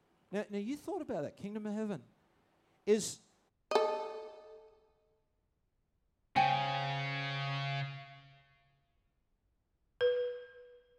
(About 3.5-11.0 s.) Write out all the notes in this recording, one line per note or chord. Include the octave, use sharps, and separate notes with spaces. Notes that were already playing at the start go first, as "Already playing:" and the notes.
A4 D#5
C#3 C5 G5 G#5
B4